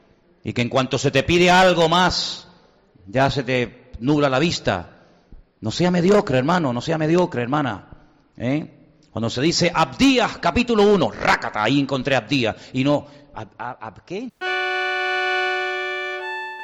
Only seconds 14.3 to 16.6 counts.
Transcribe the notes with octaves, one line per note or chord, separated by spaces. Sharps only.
F#4 D5
A5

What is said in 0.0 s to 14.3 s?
y que en cuanto se te pide algo más, ya se te nubla la vista. No sea mediocre, hermano, no sea mediocre, hermana. ¿eh? Cuando se dice Abdías, capítulo 1, rácata, ahí encontré Abdías. Y no, ¿ab, qué?